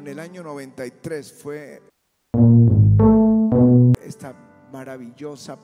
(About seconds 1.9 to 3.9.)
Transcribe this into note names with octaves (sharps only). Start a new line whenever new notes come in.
A#2
G#1
A3
B2